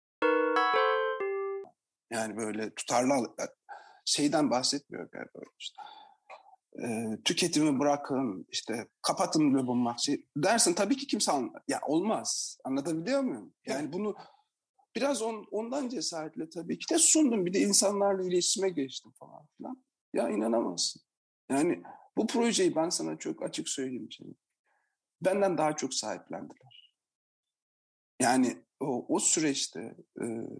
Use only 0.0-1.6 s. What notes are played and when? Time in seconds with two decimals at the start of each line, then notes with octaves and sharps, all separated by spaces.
0.22 D#4 A#4 B4 C#6
0.56 F#5 B5 C#6 E6 G#6
0.74 A4 C5 C6
1.20 G4